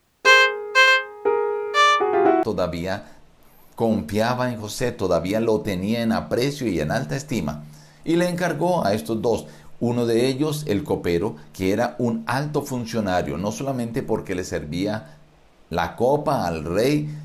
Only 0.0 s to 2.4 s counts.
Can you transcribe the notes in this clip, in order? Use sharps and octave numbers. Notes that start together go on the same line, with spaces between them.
G#4 A#4 C5
C5
G#4 A#4
D5
F#4 G#4
F4 G4
E4 F#4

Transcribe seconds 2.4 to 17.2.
todavía confiaba en José, todavía lo tenía en aprecio y en alta estima. Y le encargó a estos dos, uno de ellos el copero, que era un alto funcionario, no solamente porque le servía la copa al rey,